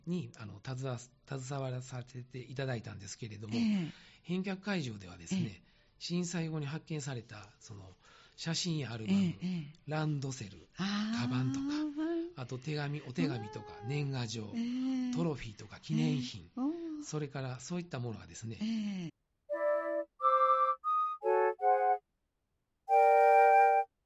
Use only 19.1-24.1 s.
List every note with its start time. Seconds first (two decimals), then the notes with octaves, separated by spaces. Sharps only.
19.50 E4 D5
20.21 C5 D6 E6
20.85 D#6
21.23 F#4 A4 C#5 G#5
21.59 G#4 C5 F#5
22.90 A#4 D5 G5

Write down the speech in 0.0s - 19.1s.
に、あの、携わらさせていただいたんですけれども、ええ。返却会場ではですね、え震災後に発見された、その、写真やアルバム。ランドセル、カバンとかあと手紙、お手紙とか年賀状、ええ。トロフィーとか記念品、それからそういったものがですね、ええ。